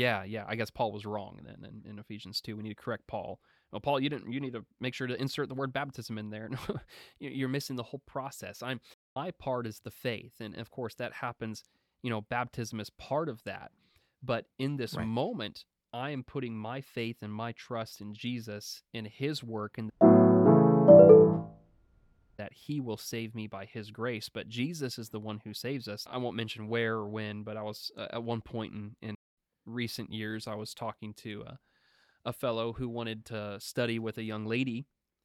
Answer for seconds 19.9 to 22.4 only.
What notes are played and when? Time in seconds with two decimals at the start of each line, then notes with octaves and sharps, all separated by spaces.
20.01 A2 F#3 B3 E5
20.45 C#3 E3 A3
20.88 A1 G2 E3 D5
20.99 B4
21.09 A4